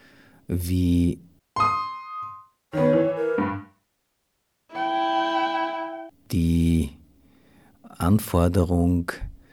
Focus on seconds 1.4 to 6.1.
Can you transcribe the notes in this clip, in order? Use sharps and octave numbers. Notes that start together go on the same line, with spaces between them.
C6 D#6
D#3 B3 C#5
E3
A#4
G2
E4 G5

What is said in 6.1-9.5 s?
die Anforderung